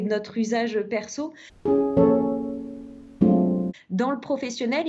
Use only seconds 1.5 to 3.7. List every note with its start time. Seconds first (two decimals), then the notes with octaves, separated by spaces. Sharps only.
1.65 C#4 E4 G#4
1.97 F3 A#3 C#4 E4 A4 C#5
3.21 F#3 G#3 A3 C4 D4 F4